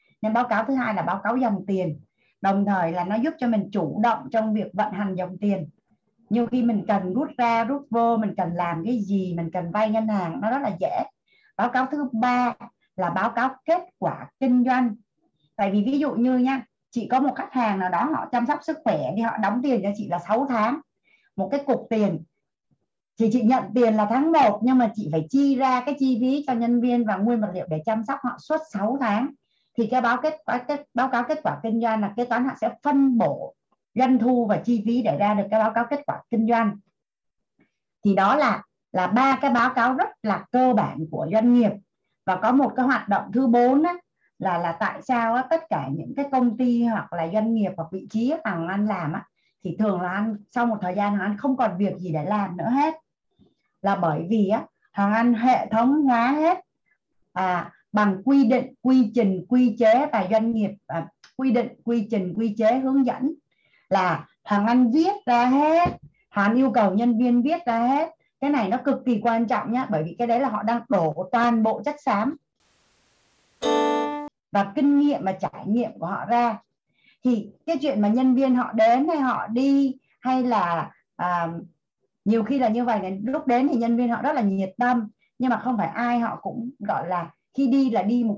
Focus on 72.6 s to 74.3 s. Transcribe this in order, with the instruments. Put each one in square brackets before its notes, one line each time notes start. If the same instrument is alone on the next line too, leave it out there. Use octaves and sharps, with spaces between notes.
[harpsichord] A3 B3 [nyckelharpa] D4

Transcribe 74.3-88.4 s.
và kinh nghiệm và trải nghiệm của họ ra. Thì cái chuyện mà nhân viên họ đến hay họ đi hay là à, nhiều khi là như vậy này lúc đến thì nhân viên họ rất là nhiệt tâm nhưng mà không phải ai họ cũng gọi là khi đi là đi một